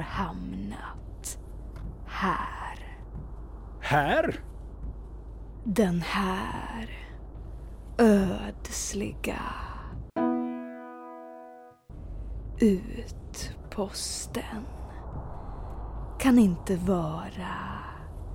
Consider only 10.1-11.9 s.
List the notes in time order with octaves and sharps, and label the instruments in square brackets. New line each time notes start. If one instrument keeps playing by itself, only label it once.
[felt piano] B3 E4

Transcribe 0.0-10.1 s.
hamnat här. Här? Den här ödsliga